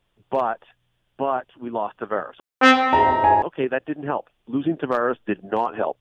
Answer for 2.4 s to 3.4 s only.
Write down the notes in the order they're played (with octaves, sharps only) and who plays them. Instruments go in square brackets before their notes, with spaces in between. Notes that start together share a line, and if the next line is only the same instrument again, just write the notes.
[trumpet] C4
[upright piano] A#5
G#5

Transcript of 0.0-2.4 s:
but but we lost Tavares.